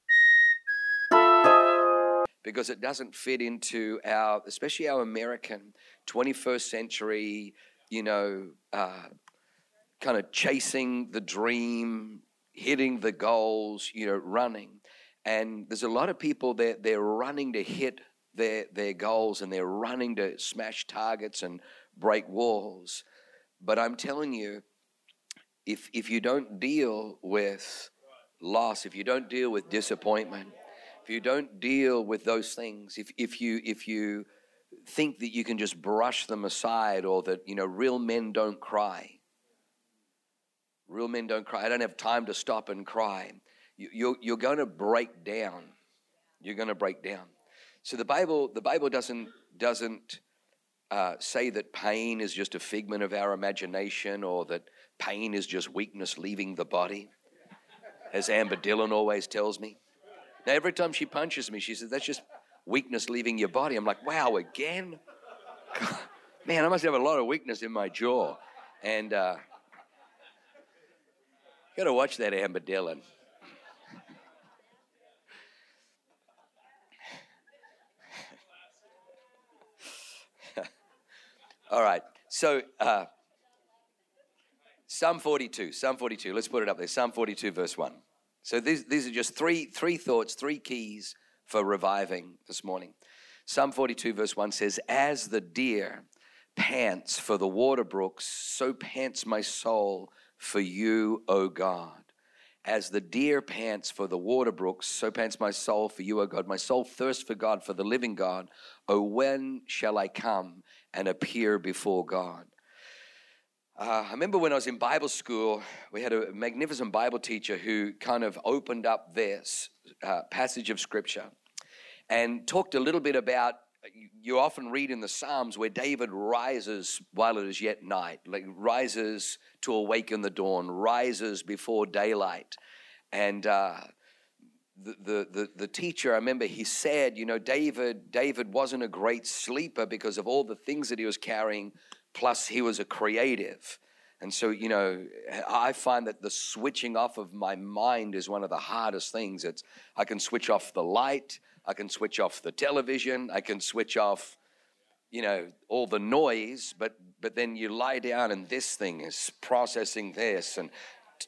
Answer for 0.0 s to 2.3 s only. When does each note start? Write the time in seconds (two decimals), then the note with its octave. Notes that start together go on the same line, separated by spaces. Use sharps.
0.09 A#6
0.67 G#6
1.11 F4 A4 E5 B5
1.44 G#4 C5 D#5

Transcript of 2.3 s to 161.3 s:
because it doesn't fit into our, especially our American 21st century, you know, uh, kind of chasing the dream, hitting the goals, you know, running. And there's a lot of people that they're running to hit their, their goals and they're running to smash targets and break walls. But I'm telling you, if, if you don't deal with loss, if you don't deal with disappointment, if you don't deal with those things, if, if, you, if you think that you can just brush them aside or that, you know, real men don't cry, Real men don't cry. I don't have time to stop and cry. You, you're going to break down. You're going to break down. So the Bible, the Bible doesn't doesn't uh, say that pain is just a figment of our imagination or that pain is just weakness leaving the body, as Amber Dillon always tells me. Now every time she punches me, she says that's just weakness leaving your body. I'm like, wow, again? Man, I must have a lot of weakness in my jaw, and. Uh, got to watch that Amber Dillon. All right. So, uh, Psalm 42. Psalm 42. Let's put it up there. Psalm 42, verse 1. So, these, these are just three, three thoughts, three keys for reviving this morning. Psalm 42, verse 1 says, As the deer pants for the water brooks, so pants my soul for you, O God. As the deer pants for the water brooks, so pants my soul for you, O God. My soul thirsts for God, for the living God. O when shall I come and appear before God? Uh, I remember when I was in Bible school, we had a magnificent Bible teacher who kind of opened up this uh, passage of Scripture and talked a little bit about you often read in the Psalms where David rises while it is yet night, like rises to awaken the dawn, rises before daylight. And uh, the, the, the, the teacher, I remember he said, you know, David, David wasn't a great sleeper because of all the things that he was carrying, plus he was a creative. And so, you know, I find that the switching off of my mind is one of the hardest things. It's I can switch off the light, I can switch off the television. I can switch off, you know, all the noise. But but then you lie down and this thing is processing this and